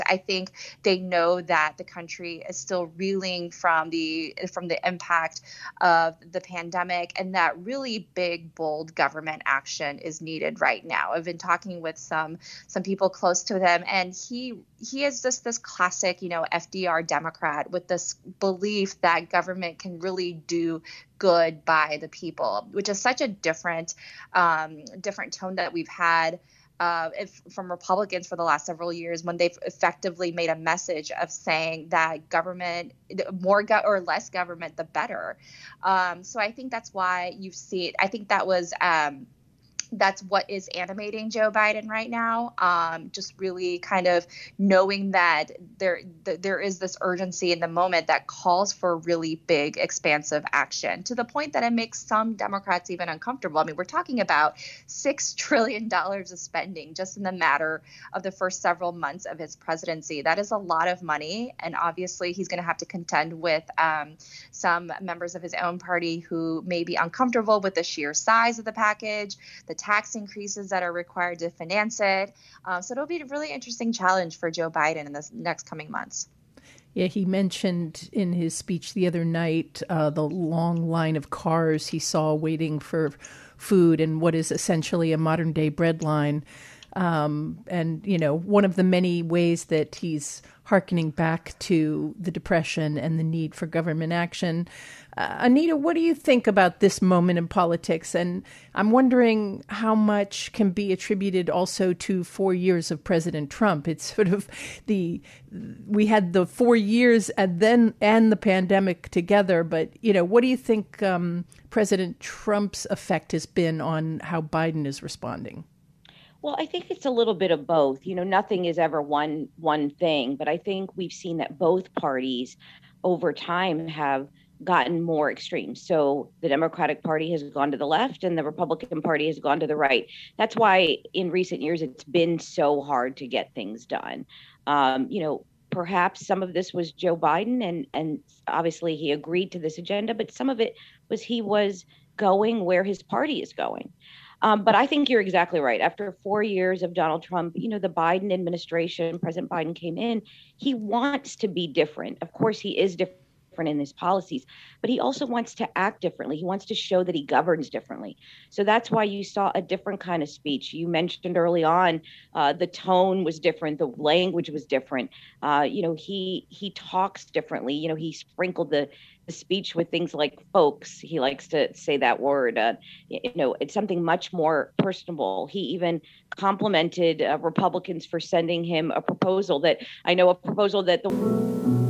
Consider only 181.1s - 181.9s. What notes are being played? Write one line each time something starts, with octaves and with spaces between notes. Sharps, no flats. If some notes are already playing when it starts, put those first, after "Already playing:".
Already playing: F#3 G#3 B3
A3
B2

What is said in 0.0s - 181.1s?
I think they know that the country is still reeling from the from the impact of the pandemic and that really big bold government action is needed right now. I've been talking with some some people close to them and he he is just this classic, you know, FDR Democrat with this belief that government can really do good by the people, which is such a different um, different tone that we've had uh, if, from Republicans for the last several years when they've effectively made a message of saying that government, more go- or less government, the better. Um, so I think that's why you see it. I think that was. Um, that's what is animating Joe Biden right now. Um, just really kind of knowing that there th- there is this urgency in the moment that calls for really big, expansive action to the point that it makes some Democrats even uncomfortable. I mean, we're talking about six trillion dollars of spending just in the matter of the first several months of his presidency. That is a lot of money, and obviously he's going to have to contend with um, some members of his own party who may be uncomfortable with the sheer size of the package, the tax increases that are required to finance it. Um, so it'll be a really interesting challenge for Joe Biden in the next coming months. Yeah, he mentioned in his speech the other night uh, the long line of cars he saw waiting for food and what is essentially a modern day bread line. Um, and, you know, one of the many ways that he's harkening back to the Depression and the need for government action. Uh, Anita, what do you think about this moment in politics? And I'm wondering how much can be attributed also to four years of President Trump. It's sort of the we had the four years and then and the pandemic together. But you know, what do you think um, President Trump's effect has been on how Biden is responding? Well, I think it's a little bit of both. You know, nothing is ever one one thing, but I think we've seen that both parties over time have gotten more extreme. So the Democratic Party has gone to the left and the Republican Party has gone to the right. That's why in recent years it's been so hard to get things done. Um, you know, perhaps some of this was Joe Biden and and obviously he agreed to this agenda, but some of it was he was going where his party is going. Um, but I think you're exactly right. After four years of Donald Trump, you know, the Biden administration, President Biden came in, he wants to be different. Of course, he is different in his policies, but he also wants to act differently. He wants to show that he governs differently. So that's why you saw a different kind of speech. You mentioned early on uh, the tone was different, the language was different. Uh, you know, he he talks differently. You know, he sprinkled the speech with things like folks. He likes to say that word. Uh, you know, it's something much more personable. He even complimented uh, Republicans for sending him a proposal that I know a proposal that the